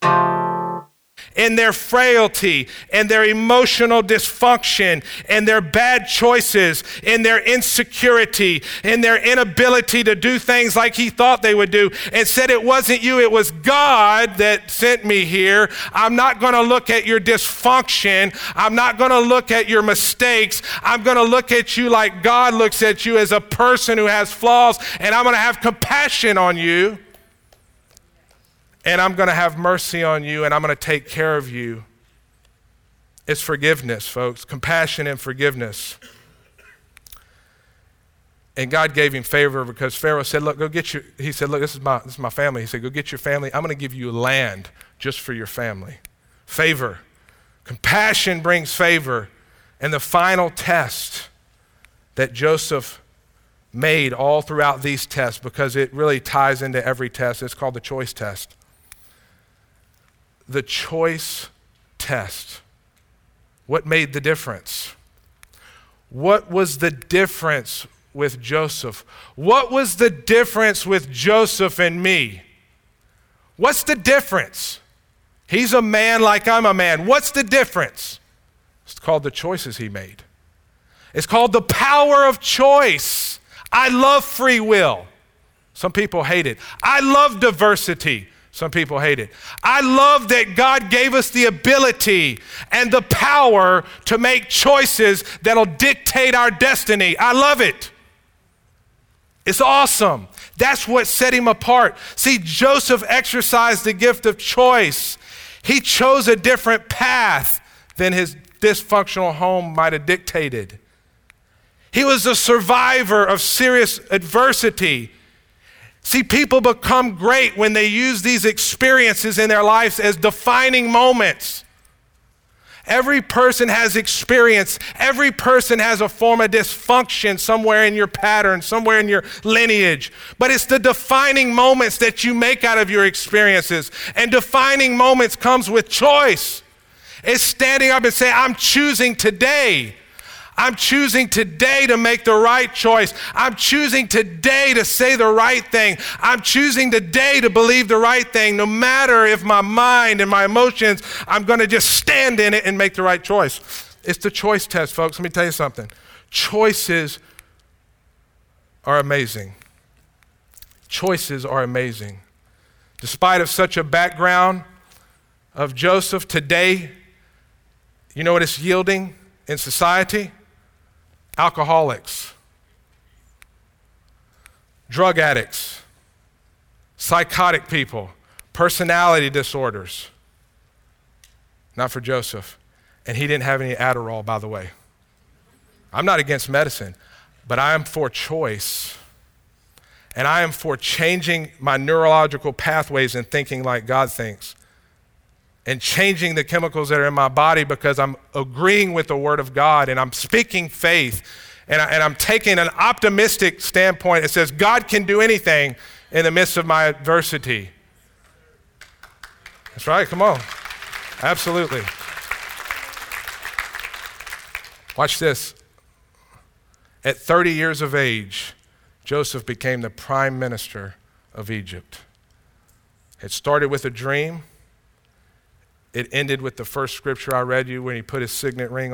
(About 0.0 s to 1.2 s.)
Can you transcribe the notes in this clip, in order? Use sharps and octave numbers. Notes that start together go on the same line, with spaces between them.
C#3 F3 A3 F4 G4 D#5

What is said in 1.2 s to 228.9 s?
in their frailty, in their emotional dysfunction, in their bad choices, in their insecurity, in their inability to do things like he thought they would do, and said, It wasn't you, it was God that sent me here. I'm not going to look at your dysfunction. I'm not going to look at your mistakes. I'm going to look at you like God looks at you as a person who has flaws, and I'm going to have compassion on you and I'm going to have mercy on you and I'm going to take care of you. It's forgiveness, folks, compassion and forgiveness. And God gave him favor because Pharaoh said, Look, go get your, he said, Look, this is my, this is my family. He said, Go get your family. I'm going to give you land just for your family. Favor. Compassion brings favor. And the final test that Joseph made all throughout these tests, because it really ties into every test, it's called the choice test the choice test. What made the difference? What was the difference with Joseph? What was the difference with Joseph and me? What's the difference? He's a man like I'm a man. What's the difference? It's called the choices he made. It's called the power of choice. I love free will. Some people hate it. I love diversity. Some people hate it. I love that God gave us the ability and the power to make choices that'll dictate our destiny. I love it. It's awesome. That's what set him apart. See, Joseph exercised the gift of choice. He chose a different path than his dysfunctional home might have dictated. He was a survivor of serious adversity. See, people become great when they use these experiences in their lives as defining moments. Every person has experience. Every person has a form of dysfunction somewhere in your pattern, somewhere in your lineage. But it's the defining moments that you make out of your experiences. And defining moments comes with choice. It's standing up and saying, I'm choosing today I'm choosing today to make the right choice. I'm choosing today to say the right thing. I'm choosing today to believe the right thing, no matter if my mind and my emotions, I'm going to just stand in it and make the right choice. It's the choice test, folks. Let me tell you something. Choices are amazing. Choices are amazing. Despite of such a background of Joseph today, you know what it's yielding in society? Alcoholics, drug addicts, psychotic people, personality disorders. Not for Joseph. And he didn't have any Adderall, by the way. I'm not against medicine, but I am for choice. And I am for changing my neurological pathways and thinking like God thinks and changing the chemicals that are in my body because I'm agreeing with the Word of God and I'm speaking faith and, I, am taking an optimistic standpoint that says God can do anything in the midst of my adversity. That's right, come on. Absolutely. Watch this. At 30 years of age, Joseph became the prime minister of Egypt. It started with a dream. It ended with the first scripture I read you when he put his signet ring